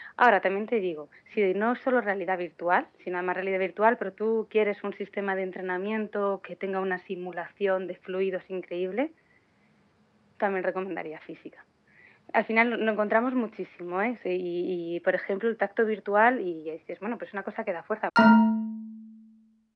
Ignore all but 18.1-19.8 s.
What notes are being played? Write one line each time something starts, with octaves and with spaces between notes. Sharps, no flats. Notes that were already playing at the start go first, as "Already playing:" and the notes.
A3 A#5 F6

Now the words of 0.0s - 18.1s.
Ahora, también te digo, si no solo realidad virtual, sino además realidad virtual, pero tú quieres un sistema de entrenamiento que tenga una simulación de fluidos increíble, también recomendaría física al final lo encontramos muchísimo, ¿eh? Y, por ejemplo, el tacto virtual, y dices, bueno, pues una cosa que da fuerza,